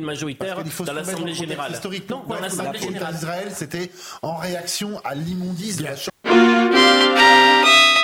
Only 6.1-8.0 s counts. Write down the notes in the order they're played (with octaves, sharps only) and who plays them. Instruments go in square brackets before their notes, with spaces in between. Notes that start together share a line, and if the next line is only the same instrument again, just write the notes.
[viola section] A#3 F4 F#4
[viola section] C4 D4 F5 [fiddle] G4 C6
[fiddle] G4 A#5
E5 D#6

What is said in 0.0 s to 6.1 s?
majoritaires dans l'Assemblée générale? Non, dans l'Assemblée générale. Israël, c'était en réaction à l'immondice